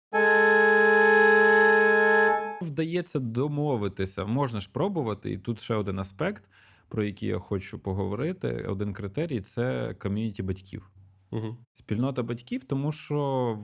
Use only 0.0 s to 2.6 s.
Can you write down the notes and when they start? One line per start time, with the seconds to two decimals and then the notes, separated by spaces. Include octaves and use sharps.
0.14 G#3 A4 G#5